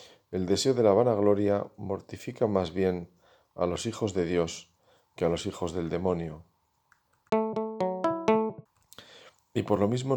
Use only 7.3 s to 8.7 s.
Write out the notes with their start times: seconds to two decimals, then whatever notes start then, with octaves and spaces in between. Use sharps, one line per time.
7.32 A3
7.56 A3
7.80 F#3
8.04 E4
8.28 A3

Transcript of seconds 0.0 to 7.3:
el deseo de la vanagloria mortifica más bien a los hijos de Dios que a los hijos del demonio.